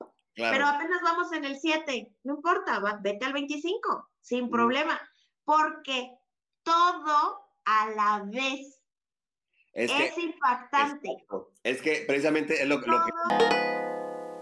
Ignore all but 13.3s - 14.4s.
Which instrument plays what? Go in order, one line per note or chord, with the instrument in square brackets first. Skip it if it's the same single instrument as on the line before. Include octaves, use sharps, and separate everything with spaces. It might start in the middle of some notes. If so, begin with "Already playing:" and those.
Already playing: [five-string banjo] F3 G#3 B3 D#4
A#4
B4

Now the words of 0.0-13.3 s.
Claro. pero apenas vamos en el 7, no importa, va- vete al 25, sin problema, porque todo a la vez es es, que, impactante, es que precisamente es lo, lo que,